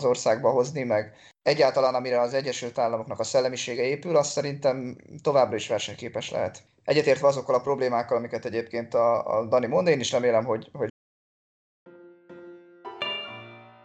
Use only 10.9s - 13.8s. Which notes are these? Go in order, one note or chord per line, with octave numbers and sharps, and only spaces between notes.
F3
F3
F4 G4 A4 B5
G#3 D5 E5 B5 F7
A#1 C#6 F6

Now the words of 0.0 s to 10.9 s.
országba hozni, meg egyáltalán amire az Egyesült Államoknak a szellemisége épül, az szerintem továbbra is versenyképes lehet. Egyetértve azokkal a problémákkal, amiket egyébként a, a Dani mond, én is remélem, hogy, hogy